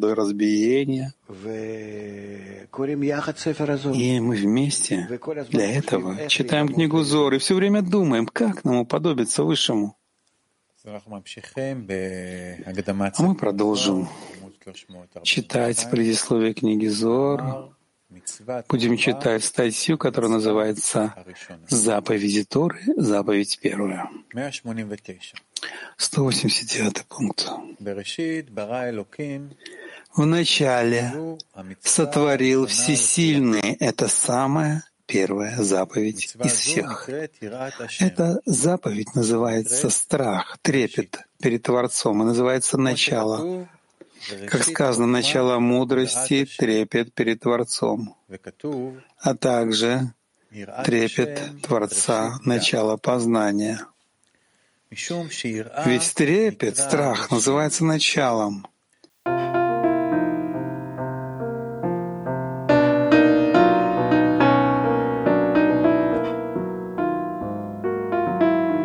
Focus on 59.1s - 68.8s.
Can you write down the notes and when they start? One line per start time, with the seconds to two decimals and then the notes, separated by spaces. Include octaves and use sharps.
59.26 C3 F4
59.54 F4
59.69 A#3
59.83 E4
60.11 F3 D#4
60.54 C3
60.98 C3
61.40 A#3
61.83 F3
62.26 C3
62.69 B2 D4
63.12 A#3 D#4
63.54 F#3 F4
63.97 B2
64.11 D#4
64.40 B2 C#4
64.84 A#3
65.26 F#3 D4
65.55 D#4
65.69 B2
65.84 E4
66.12 A#3
66.56 F#3
66.98 D#3 F4
67.41 G#2
67.84 A#3 F#4
68.12 F4
68.27 F#3
68.41 E4
68.69 D#3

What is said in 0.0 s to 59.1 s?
до разбиения. И мы вместе для этого читаем книгу Зор и все время думаем, как нам уподобиться Высшему. А мы продолжим читать предисловие книги Зор. Будем читать статью, которая называется «Заповеди Торы, заповедь первая». 189 пункт. Вначале сотворил Всесильный. Это самая первая заповедь из всех. Эта заповедь называется страх, трепет перед Творцом и называется начало. Как сказано, начало мудрости, трепет перед Творцом, а также трепет Творца, начало познания. Ведь трепет, страх называется началом.